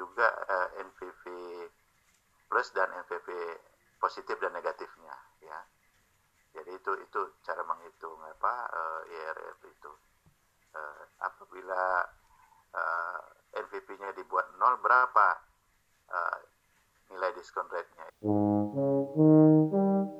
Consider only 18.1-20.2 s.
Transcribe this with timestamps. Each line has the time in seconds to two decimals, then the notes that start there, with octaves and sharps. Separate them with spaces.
18.24 G#2
18.73 C#3
19.17 D#3
19.72 G3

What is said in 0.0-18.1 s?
juga uh, eh, NPV plus dan NPV positif dan negatifnya ya jadi itu itu cara menghitung apa uh, IRR itu uh, apabila NPV-nya dibuat nol berapa uh, nilai diskon rate-nya.